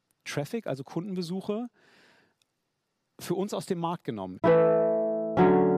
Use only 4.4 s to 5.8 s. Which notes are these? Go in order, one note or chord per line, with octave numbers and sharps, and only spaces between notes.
E3 A3 E4
D3 F#3 C#4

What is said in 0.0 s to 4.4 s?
Traffic, also Kundenbesuche, für uns aus dem Markt genommen.